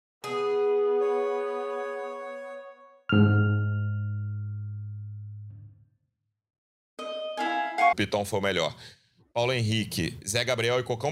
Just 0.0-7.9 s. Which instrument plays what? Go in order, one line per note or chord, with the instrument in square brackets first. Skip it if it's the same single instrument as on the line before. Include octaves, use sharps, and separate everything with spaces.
[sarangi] B3 [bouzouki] G#4
[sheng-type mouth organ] C#5
[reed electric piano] G#2 F6
[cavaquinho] D#5
E4 F5 G#5
F5 F#5 G#5 C#6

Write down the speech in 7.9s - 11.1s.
Piton foi o melhor. Paulo Henrique, Zé Gabriel e Cocão.